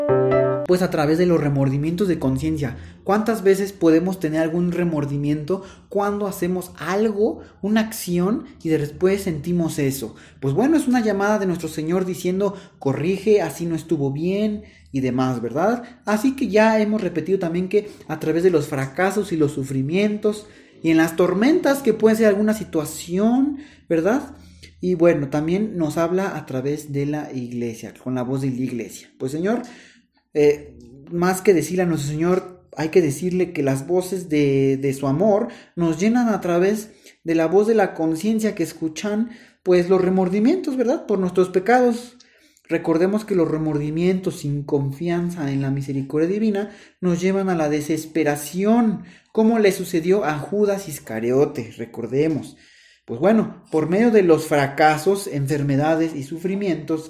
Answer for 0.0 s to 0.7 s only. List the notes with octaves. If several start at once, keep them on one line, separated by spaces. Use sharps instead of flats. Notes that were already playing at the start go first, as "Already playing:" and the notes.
Already playing: D4
C3
D4 E5